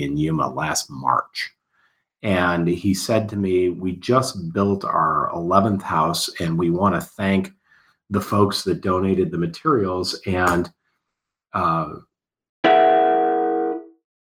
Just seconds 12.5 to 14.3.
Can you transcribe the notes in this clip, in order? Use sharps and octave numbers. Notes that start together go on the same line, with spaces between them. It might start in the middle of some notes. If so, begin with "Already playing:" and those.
E4 G#4 A#4 E5 F#5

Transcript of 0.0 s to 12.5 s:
in Yuma last March. And he said to me, We just built our 11th house and we want to thank the folks that donated the materials. And uh,